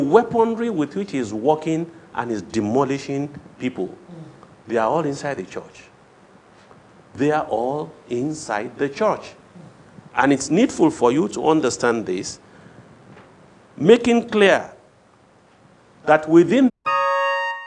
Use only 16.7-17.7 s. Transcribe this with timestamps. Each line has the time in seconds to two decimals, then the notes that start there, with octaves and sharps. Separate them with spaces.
16.86 C#5 A#5 D#6